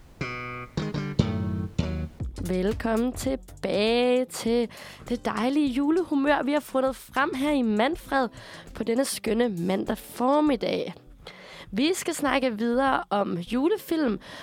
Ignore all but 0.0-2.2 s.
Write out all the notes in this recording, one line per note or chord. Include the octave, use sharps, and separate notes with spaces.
B2
D#3 F3 G#3
D3 F#3 G3
F#2 A2 D#3 A3
D#2 F#3